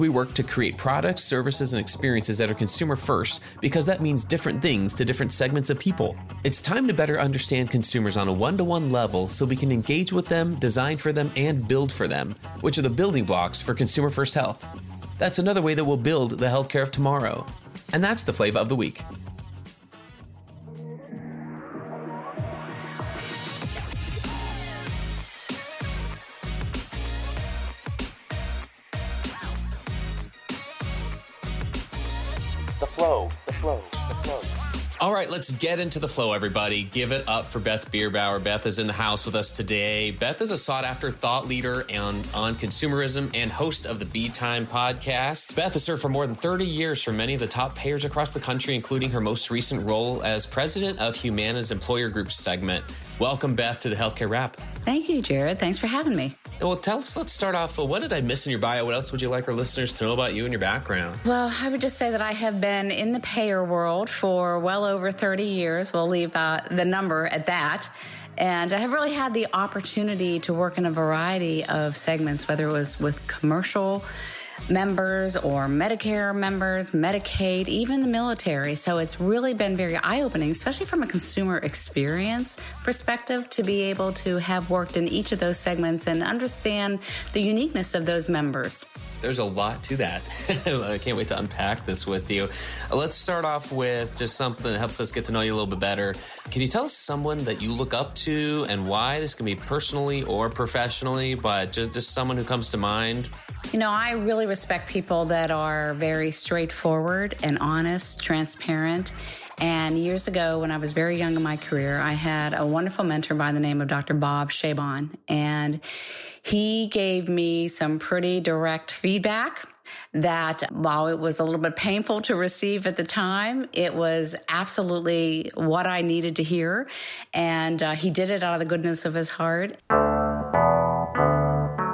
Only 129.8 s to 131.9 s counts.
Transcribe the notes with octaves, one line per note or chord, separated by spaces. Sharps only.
D2 D3 A3
E2 B2 B3
D2 D3 B3
F#3 A3